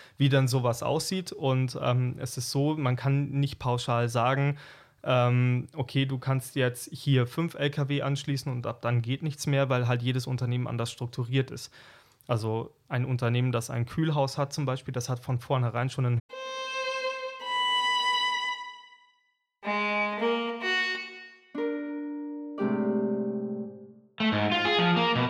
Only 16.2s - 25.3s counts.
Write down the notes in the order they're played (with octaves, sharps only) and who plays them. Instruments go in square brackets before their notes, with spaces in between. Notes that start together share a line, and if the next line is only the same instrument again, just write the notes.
[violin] C5
B5
[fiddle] G#3
A#3
F#4
[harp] D4 A#4
A2 C3 G#3 G4 D5
[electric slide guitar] A3
G#2
F4
G#4
F3
A#3
B2